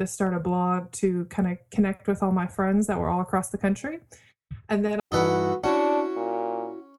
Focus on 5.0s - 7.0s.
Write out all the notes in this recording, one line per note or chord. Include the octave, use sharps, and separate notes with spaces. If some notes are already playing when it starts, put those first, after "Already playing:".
G2 E3 D#4 F#4 A4 B4 F#5
C#4 D4 E4 F#4 F#5
A#2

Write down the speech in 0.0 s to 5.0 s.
to start a blog to kind of connect with all my friends that were all across the country. And then